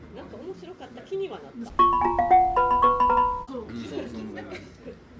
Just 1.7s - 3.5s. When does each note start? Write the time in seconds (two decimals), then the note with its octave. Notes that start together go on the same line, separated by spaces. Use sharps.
1.79 F4 C#6
1.93 B5
2.01 G#5
2.05 F4 A#5
2.19 F5
2.31 F4 F#5
2.56 B4 B5
2.71 B5
2.82 B4 C#6
3.00 B5
3.10 B4 A#5
3.17 B5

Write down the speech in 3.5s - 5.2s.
そう私は何が